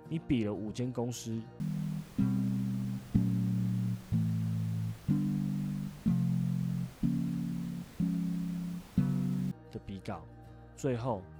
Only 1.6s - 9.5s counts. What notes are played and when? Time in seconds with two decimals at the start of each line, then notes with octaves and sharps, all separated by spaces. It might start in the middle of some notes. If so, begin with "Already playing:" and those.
Already playing: D#3 G3 B3
2.18 B2 G3 C4
3.14 A#2 F#3 A3 C#4
4.12 A2 E3 A3
5.08 D3 G3 B3 D4
6.06 C3 F3 A3
7.03 C#3 F3 A#3 C#4
8.00 F3 G#3 C#4
8.97 C#3 F#3 B3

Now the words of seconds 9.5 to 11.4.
的比稿，最后